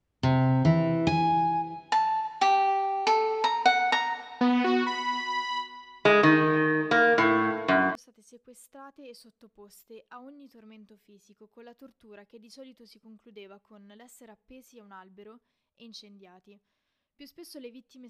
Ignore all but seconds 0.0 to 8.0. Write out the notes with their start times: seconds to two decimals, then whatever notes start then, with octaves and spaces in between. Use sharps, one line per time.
0.23 C3
0.65 E3
1.07 G#5
1.92 A5
2.41 G4
3.07 A4
3.44 A#5
3.66 F#5
3.92 A#5
4.41 B3
4.64 F#4
4.87 B5
6.05 G#3
6.23 D#3
6.91 A#3
7.18 A2
7.68 F#2